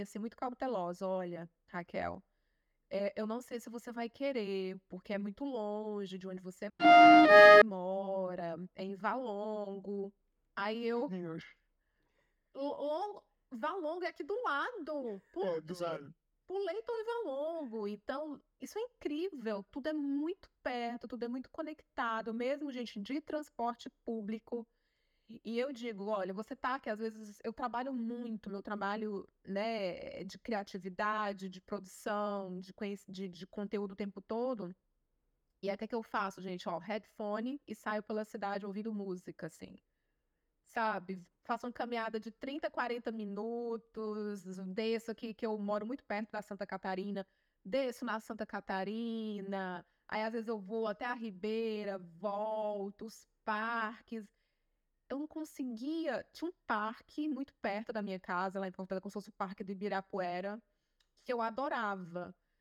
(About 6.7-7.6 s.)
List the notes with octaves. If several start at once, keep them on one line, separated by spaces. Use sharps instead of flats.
D#4 F5
G#4 D#5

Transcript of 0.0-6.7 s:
assim, muito cautelosa: Olha, Raquel, é, eu não sei se você vai querer, porque é muito longe de onde você